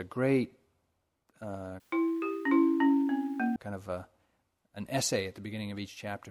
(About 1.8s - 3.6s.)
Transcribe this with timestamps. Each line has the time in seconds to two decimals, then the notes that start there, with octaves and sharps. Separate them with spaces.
1.92 E4
2.22 G4
2.45 C#4
2.51 E4
2.80 C#4
3.09 C4
3.40 A#3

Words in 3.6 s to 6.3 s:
kind of a, an essay at the beginning of each chapter